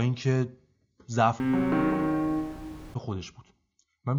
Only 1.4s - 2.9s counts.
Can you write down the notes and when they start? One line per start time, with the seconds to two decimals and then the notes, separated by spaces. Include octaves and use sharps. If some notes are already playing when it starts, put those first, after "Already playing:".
Already playing: C3
1.53 F#3
1.72 D#3
1.92 D#3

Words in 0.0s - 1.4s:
اینکه ضعف